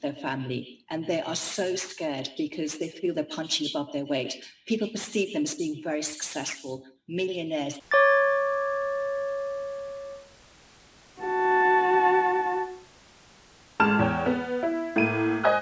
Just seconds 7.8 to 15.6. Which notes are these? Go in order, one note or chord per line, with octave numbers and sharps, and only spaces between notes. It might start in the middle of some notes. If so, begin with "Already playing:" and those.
C#5 D6 A6
F#4 A5
A1 G#3 A5 F6 E7
E2 C#5 G5
B3
E4
A2 A#3 E4 D#7
C5 D#5 G#5 D#6 F#6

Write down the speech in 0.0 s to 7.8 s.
their family. And they are so scared because they feel they're punching above their weight. People perceive them as being very successful, millionaires